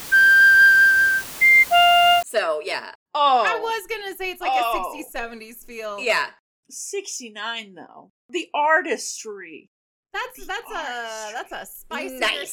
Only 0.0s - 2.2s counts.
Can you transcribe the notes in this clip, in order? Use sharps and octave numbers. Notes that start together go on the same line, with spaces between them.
G6
C7
F5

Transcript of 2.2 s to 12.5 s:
So, yeah. Oh, I was gonna say it's like Oh. a 60s, 70s feel. Yeah. 69 though. The artistry. That's that's a that's a spicier Nice.